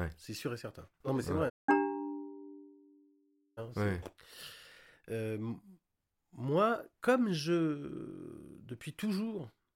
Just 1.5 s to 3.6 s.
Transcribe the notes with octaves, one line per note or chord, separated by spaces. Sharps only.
D4 G4 A#5